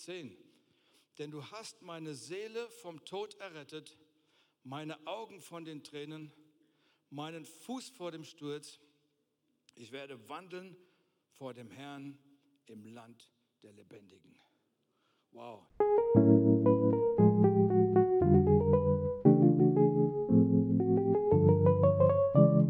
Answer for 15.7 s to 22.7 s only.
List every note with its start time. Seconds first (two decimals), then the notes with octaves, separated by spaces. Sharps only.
15.80 G#4
15.98 A#4
16.15 A2 F#3 A3 C#4 E4
16.66 B4
16.93 A#4
17.18 A2 F3 G#3 G#4
17.44 G4
17.70 F#4
17.96 F#4
18.21 F2 D3 G3 F4
18.34 F#4
18.47 G#4
18.61 A#4
18.73 B4
19.25 C#3 E3 A3 D4 G4
19.43 F4
19.60 F#4
19.77 G#4
20.29 A2 F3 A3 C4
20.80 F#4
20.97 G4
21.15 G#4
21.32 G2 D3 F3 A4
21.49 A#4
21.66 B4
21.84 C#5
22.00 C5
22.10 C#5
22.35 C#3 E3 G#3 D5